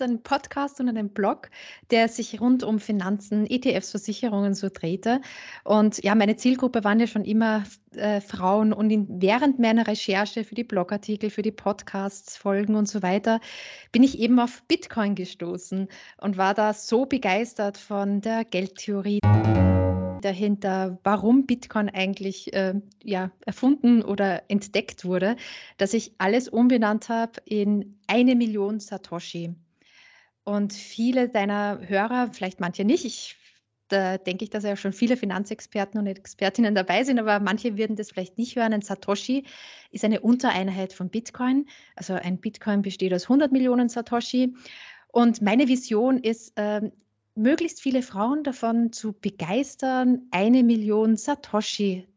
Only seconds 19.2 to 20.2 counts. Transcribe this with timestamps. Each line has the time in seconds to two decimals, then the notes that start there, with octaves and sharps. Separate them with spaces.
19.23 G#2
19.34 A2
19.44 A2
19.55 F#2